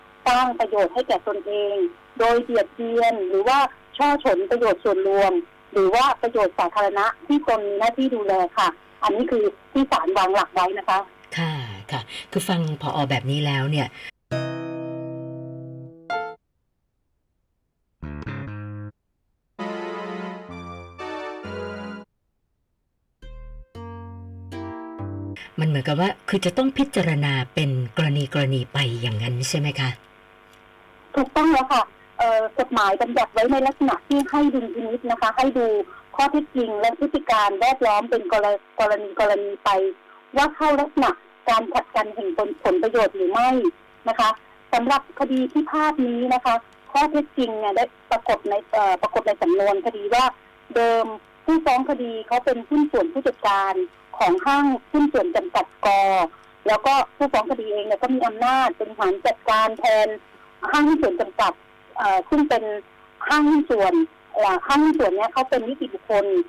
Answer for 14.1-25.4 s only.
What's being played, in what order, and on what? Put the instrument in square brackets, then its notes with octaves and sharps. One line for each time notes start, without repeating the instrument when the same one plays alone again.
[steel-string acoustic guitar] C3 D#5 [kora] E3
[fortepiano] A4 F5
[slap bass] D2
G#2 C#3
G#2
[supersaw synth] F#3 G#3 F4 A4 D#5 B5
F2 D6
D#4 F#4 A4 D5 A5 D6
F#2 G#3 B4 F6
[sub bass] D#1 [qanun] C5
[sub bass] F#2 [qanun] A#3
[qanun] A#3 E4 G4
[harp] G2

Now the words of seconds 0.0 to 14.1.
สร้างประโยชน์ให้แก่ตนเองโดยเบียดเบียนหรือว่าช่อฉนประโยชน์ส่วนรวมหรือว่าประโยชน์สาธารณะที่ตนมีหน้าที่ดูแลค่ะอันนี้คือที่ศาลวางหลักไว้นะคะค่ะค่ะคือฟังพออแบบนี้แล้วเนี่ย